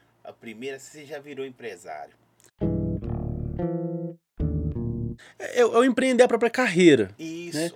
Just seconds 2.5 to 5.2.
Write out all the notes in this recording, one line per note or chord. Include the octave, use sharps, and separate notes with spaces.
B1 G2 E3 G#3
D1 G#1 A#2
E3 F3
A1 D#2 D3
D1 A#2